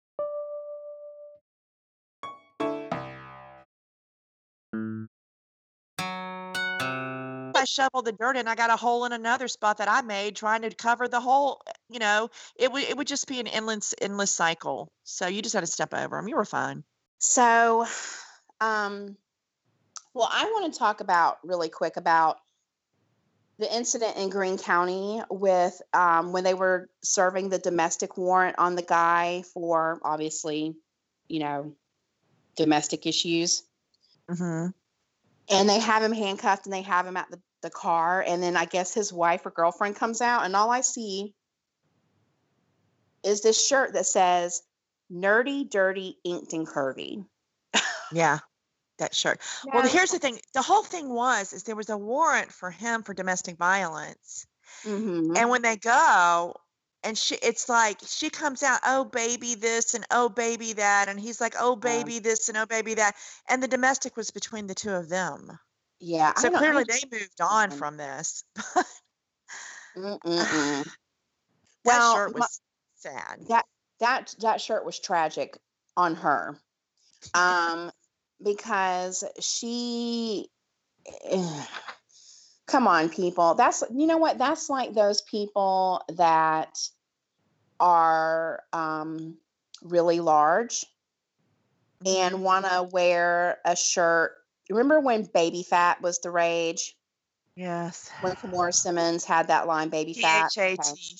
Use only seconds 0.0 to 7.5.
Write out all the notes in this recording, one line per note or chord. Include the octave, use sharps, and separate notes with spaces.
D5
C#6
D3 A3 E4 A5 C#6
C2
A2
F#3
F#5
C3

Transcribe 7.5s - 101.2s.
I shoveled the dirt in, I got a hole in another spot that I made trying to cover the hole. You know, it would it would just be an endless endless cycle. So you just had to step over them. You were fine. So, um, well, I want to talk about really quick about the incident in Greene County with um, when they were serving the domestic warrant on the guy for obviously, you know, domestic issues. Mm-hmm. And they have him handcuffed and they have him at the, the car. And then I guess his wife or girlfriend comes out, and all I see is this shirt that says nerdy, dirty, inked, and curvy. Yeah, that shirt. Well, here's the thing. The whole thing was is there was a warrant for him for domestic violence. Mhm. And when they go, and she, it's like she comes out, oh baby this and oh baby that, and he's like, oh Yeah. baby this and oh baby that, and the domestic was between the two of them. Yeah. So clearly they moved on Mhm. from this. Mm-mm-mm. that Well, shirt my- was sad. that that shirt was tragic on her um because she come on people that's you know what that's like those people that are um really large Mm-hmm. and want to wear a shirt remember when baby fat was the rage Yes. when Kimora Simmons had that line baby fat P-H-A-T Okay.